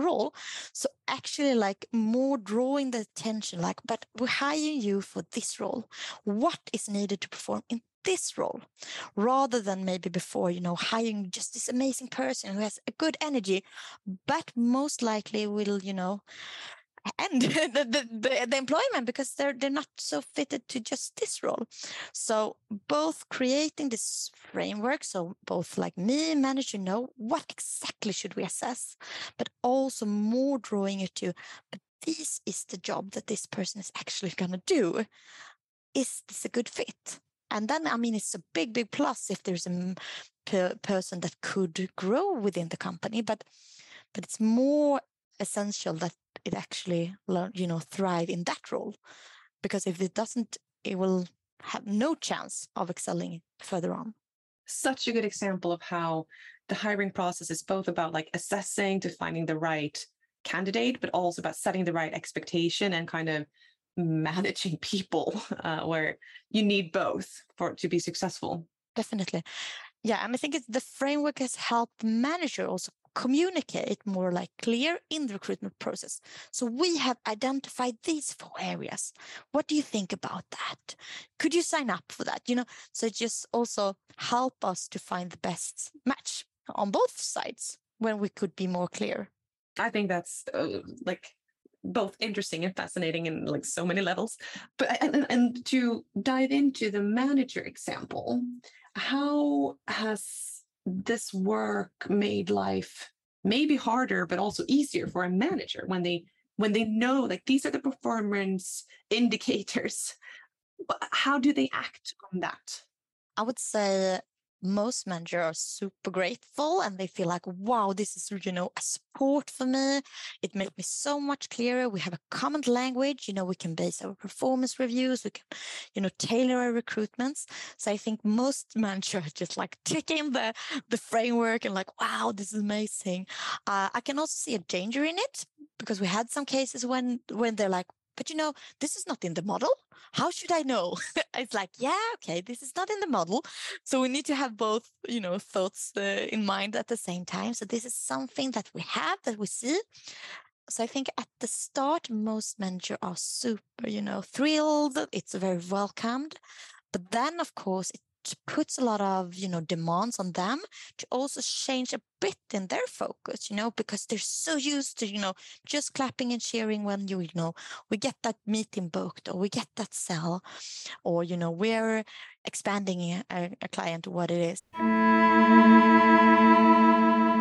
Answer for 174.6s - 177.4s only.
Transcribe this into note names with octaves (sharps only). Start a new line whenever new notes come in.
A3 E4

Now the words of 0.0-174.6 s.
role. So actually like more drawing the attention, like, but we're hiring you for this role. What is needed to perform in this role rather than maybe before, you know, hiring just this amazing person who has a good energy, but most likely will, you know, end the, the, the, employment because they're they're not so fitted to just this role. So both creating this framework so both like me manager know what exactly should we assess but also more drawing it to this is the job that this person is actually going to do. Is this a good fit? And then, I mean, it's a big, big plus if there's a per person that could grow within the company, but but it's more essential that it actually learn, you know, thrive in that role. Because if it doesn't, it will have no chance of excelling further on. Such a good example of how the hiring process is both about like assessing to finding the right candidate, but also about setting the right expectation and kind of managing people uh, where you need both for to be successful. Definitely. Yeah, and I think it's the framework has helped manager also communicate more like clear in the recruitment process. So we have identified these four areas. What do you think about that? Could you sign up for that? You know, so just also help us to find the best match on both sides when we could be more clear. I think that's uh, like both interesting and fascinating in like so many levels. But and, and to dive into the manager example, how has this work made life maybe harder but also easier for a manager when they when they know like these are the performance indicators. How do they act on that? I would say most managers are super grateful and they feel like, wow, this is, you know, a support for me. It made me so much clearer. We have a common language, you know, we can base our performance reviews, we can, you know, tailor our recruitments. So I think most managers just like ticking the, the framework and like, wow, this is amazing. Uh, I can also see a danger in it because we had some cases when, when they're like, but you know, this is not in the model. How should I know? it's like, yeah, okay, this is not in the model. So we need to have both, you know, thoughts uh, in mind at the same time. So this is something that we have that we see. So I think at the start, most managers are super, you know, thrilled. It's very welcomed. But then, of course, it puts a lot of you know demands on them to also change a bit in their focus you know because they're so used to you know just clapping and cheering when you you know we get that meeting booked or we get that sell or you know we're expanding a, a client what it is.